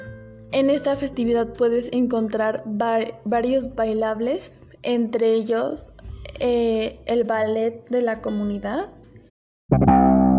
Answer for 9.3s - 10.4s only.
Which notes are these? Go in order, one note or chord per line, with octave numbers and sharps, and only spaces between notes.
C2 C3
B2
C2 C3